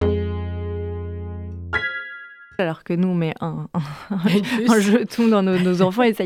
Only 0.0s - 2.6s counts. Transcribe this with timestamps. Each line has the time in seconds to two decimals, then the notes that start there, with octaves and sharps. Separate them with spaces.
0.01 F2 G#3
1.73 F6 G#6 B6